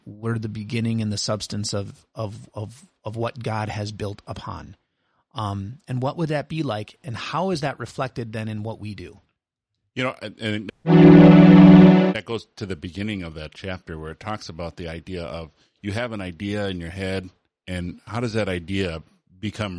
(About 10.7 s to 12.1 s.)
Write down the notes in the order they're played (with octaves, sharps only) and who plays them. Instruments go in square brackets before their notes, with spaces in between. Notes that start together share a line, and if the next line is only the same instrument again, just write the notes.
[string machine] E3 F#3 D4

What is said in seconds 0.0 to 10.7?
were the beginning and the substance of, of, of, of what God has built upon? Um, and what would that be like? And how is that reflected then in what we do? You know, and,